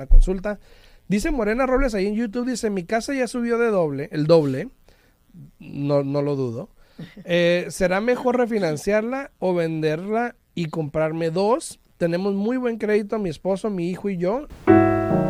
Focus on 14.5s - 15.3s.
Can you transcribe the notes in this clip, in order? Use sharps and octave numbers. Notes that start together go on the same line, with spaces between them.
G#2 E4 F#4
D#3 F#3